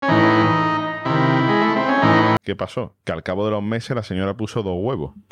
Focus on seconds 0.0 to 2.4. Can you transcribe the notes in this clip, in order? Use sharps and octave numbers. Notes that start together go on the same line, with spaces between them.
C#4
A2 E3 D#4
C3 D#3 E4
G#3
A3
C4
C#4
A2 E3 D#4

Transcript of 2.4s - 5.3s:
¿Qué pasó? Que al cabo de los meses la señora puso dos huevos.